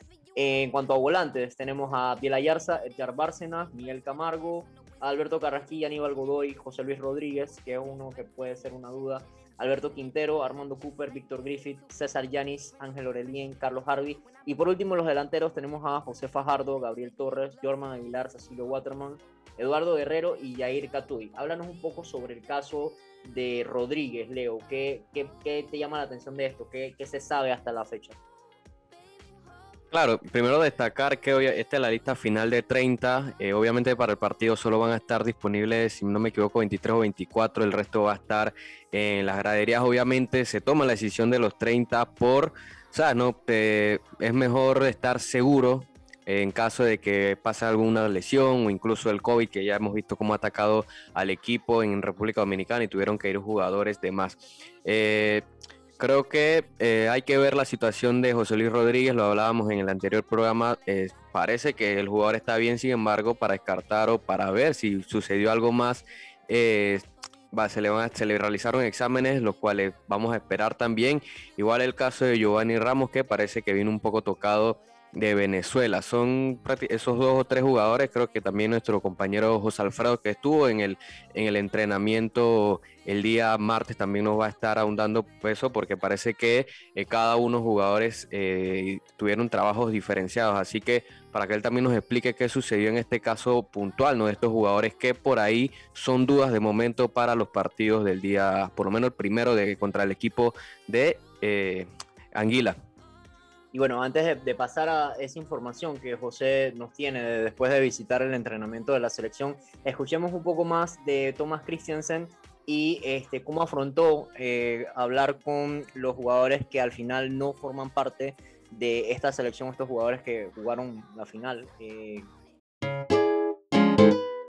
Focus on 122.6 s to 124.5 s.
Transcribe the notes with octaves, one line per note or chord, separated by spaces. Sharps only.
C#3
E4 G#4 B4 D5
F3 G3 G#3 C#4 D4 F4
D#3 G#3 E4 A4 C5
B4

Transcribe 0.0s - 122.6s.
en cuanto a volantes, tenemos a Piel Ayarza, Edgar Bárcenas, Miguel Camargo, Alberto Carrasquilla, Aníbal Godoy, José Luis Rodríguez, que es uno que puede ser una duda, Alberto Quintero, Armando Cooper, Víctor Griffith, César Yanis, Ángel Orelien, Carlos Harvey. Y por último, los delanteros tenemos a José Fajardo, Gabriel Torres, Jorman Aguilar, Cecilio Waterman, Eduardo Guerrero y Jair Catuy. Háblanos un poco sobre el caso de Rodríguez, Leo. ¿Qué, te llama la atención de esto? ¿Qué, ¿Qué se sabe hasta la fecha? Claro, primero destacar que hoy esta es la lista final de 30. Eh, obviamente para el partido solo van a estar disponibles, si no me equivoco, 23 o 24. El resto va a estar en las graderías. Obviamente se toma la decisión de los 30 por, o sea, no, es mejor estar seguro en caso de que pase alguna lesión o incluso el COVID, que ya hemos visto cómo ha atacado al equipo en República Dominicana y tuvieron que ir jugadores de más. Eh, Creo que eh, hay que ver la situación de José Luis Rodríguez, lo hablábamos en el anterior programa. Eh, parece que el jugador está bien, sin embargo, para descartar o para ver si sucedió algo más, eh, se, le van se le realizaron exámenes, los cuales vamos a esperar también. Igual el caso de Giovanni Ramos, que parece que vino un poco tocado de Venezuela. Son esos dos o tres jugadores, creo que también nuestro compañero José Alfredo que estuvo en el, en el entrenamiento el día martes también nos va a estar ahondando eso porque parece que eh, cada uno de los jugadores eh, tuvieron trabajos diferenciados. Así que para que él también nos explique qué sucedió en este caso puntual, ¿no? De estos jugadores que por ahí son dudas de momento para los partidos del día, por lo menos el primero de contra el equipo de eh, Anguila. Y bueno, antes de, pasar a esa información que José nos tiene después de visitar el entrenamiento de la selección, escuchemos un poco más de Thomas Christiansen y este, cómo afrontó eh, hablar con los jugadores que al final no forman parte de esta selección, estos jugadores que jugaron la final. Eh,